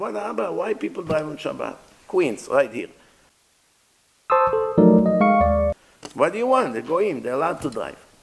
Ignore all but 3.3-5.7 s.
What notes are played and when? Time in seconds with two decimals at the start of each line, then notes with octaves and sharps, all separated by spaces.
4.30 C5 A5 C6 C#6 D#6 E6
4.53 A4
4.78 F3 F#3 A3 D#4 A#4 D5
5.06 D#5
5.20 G#3 F5 C#6 C#7
5.40 D#2 D5